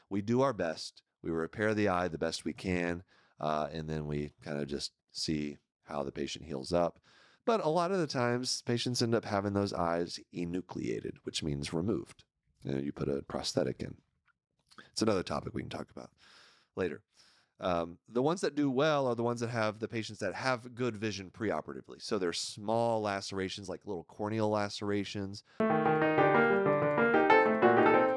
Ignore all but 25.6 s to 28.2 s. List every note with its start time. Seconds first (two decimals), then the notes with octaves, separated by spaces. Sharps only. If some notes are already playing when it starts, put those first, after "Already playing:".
Already playing: A3
25.70 D#3
25.85 D#3
26.02 D#4
26.18 D3 G4
26.34 A#3
26.50 G3
26.66 D3
26.82 D3
26.98 A#3
27.14 D#4 G4
27.30 C4 A4
27.46 A3
27.62 A#2 F#4
27.77 D#4 G4
27.86 A4
27.94 C4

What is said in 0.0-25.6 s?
We do our best. We repair the eye the best we can, uh, and then we kind of just see how the patient heals up. But a lot of the times, patients end up having those eyes enucleated, which means removed. You, know, you put a prosthetic in. It's another topic we can talk about later. Um, the ones that do well are the ones that have the patients that have good vision preoperatively. So they're small lacerations, like little corneal lacerations,